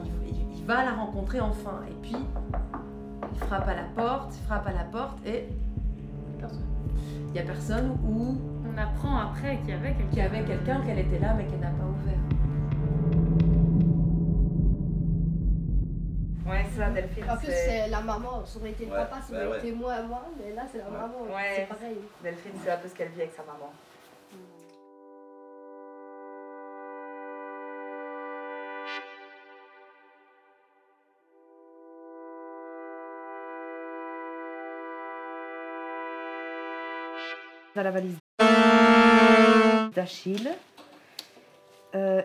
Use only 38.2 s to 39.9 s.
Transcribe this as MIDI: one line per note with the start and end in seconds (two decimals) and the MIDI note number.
38.40 39.83 57
38.40 39.76 58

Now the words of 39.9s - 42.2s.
d'Achille, euh,